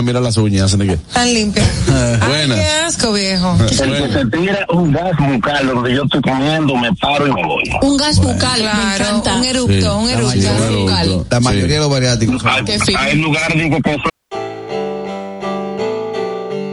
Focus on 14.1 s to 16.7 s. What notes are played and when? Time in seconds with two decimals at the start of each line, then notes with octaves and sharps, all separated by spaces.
14.32 A1 A2 A3 E4 G4
14.68 D2 D3 G3 E4
15.05 G2 G3 E4
15.41 D2 D3 G3 E4 G4
15.78 A1 A2 E3 B3 D4
16.14 B1 B2 A3 D4 G4
16.50 D3 G3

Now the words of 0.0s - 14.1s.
mira las uñas hacen de qué. Tan limpio. Ay, Buenas. qué asco, viejo. El que se tira un gas bucal donde yo estoy comiendo, me paro y me voy. Un gas bucal, me Claro, encanta. un eructo, un eructo. La mayoría de los bariátricos. Hay, hay lugares digo, que eso